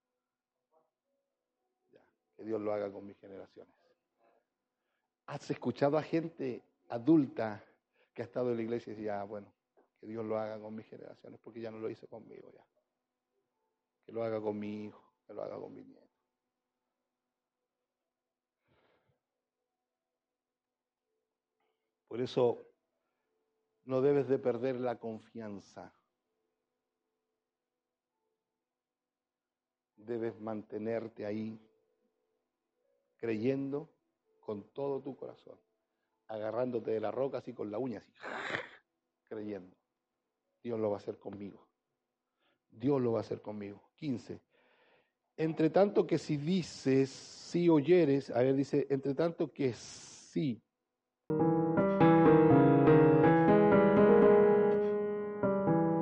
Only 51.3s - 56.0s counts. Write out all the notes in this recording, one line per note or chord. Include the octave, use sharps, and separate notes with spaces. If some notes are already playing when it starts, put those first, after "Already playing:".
Already playing: D#3 G3
E3
G3
E3
D#3
C#3
D#3
E3
G#3
G3
G#3
A#3
G#3
G3
E3